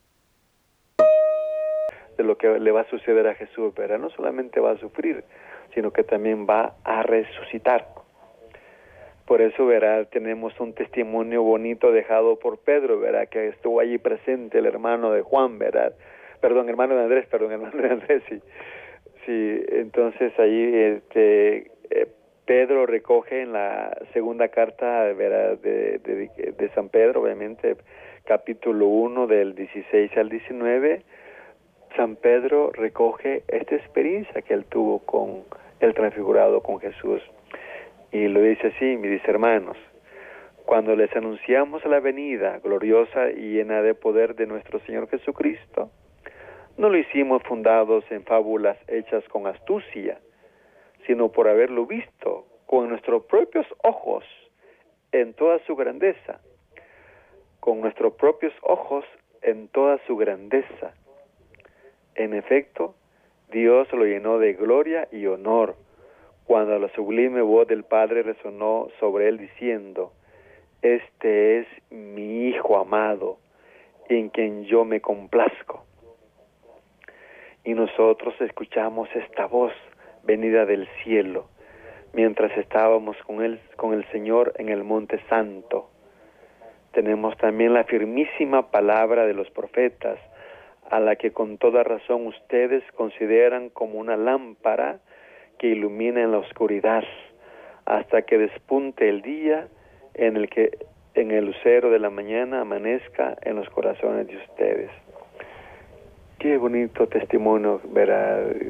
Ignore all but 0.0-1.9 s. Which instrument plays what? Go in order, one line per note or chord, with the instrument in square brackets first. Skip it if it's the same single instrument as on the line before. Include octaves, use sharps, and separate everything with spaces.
[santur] D#5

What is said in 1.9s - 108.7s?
de lo que le va a suceder a Jesús, ¿verdad? No solamente va a sufrir, sino que también va a resucitar. Por eso, ¿verdad? Tenemos un testimonio bonito dejado por Pedro, ¿verdad? Que estuvo allí presente el hermano de Juan, ¿verdad? Perdón, hermano de Andrés, perdón, hermano de Andrés, sí. Sí, entonces ahí este, eh, Pedro recoge en la segunda carta de, de, San Pedro, obviamente, capítulo 1 del 16 al 19, San Pedro recoge esta experiencia que él tuvo con el transfigurado, con Jesús. Y lo dice así, mis hermanos, cuando les anunciamos la venida gloriosa y llena de poder de nuestro Señor Jesucristo, no lo hicimos fundados en fábulas hechas con astucia, sino por haberlo visto con nuestros propios ojos en toda su grandeza, con nuestros propios ojos en toda su grandeza. En efecto, Dios lo llenó de gloria y honor cuando la sublime voz del Padre resonó sobre él diciendo, Este es mi Hijo amado, en quien yo me complazco. Y nosotros escuchamos esta voz venida del cielo, mientras estábamos con él, con el Señor en el Monte Santo. Tenemos también la firmísima palabra de los profetas, a la que con toda razón ustedes consideran como una lámpara que ilumina en la oscuridad, hasta que despunte el día en el que en el lucero de la mañana amanezca en los corazones de ustedes. Qué bonito testimonio, verá,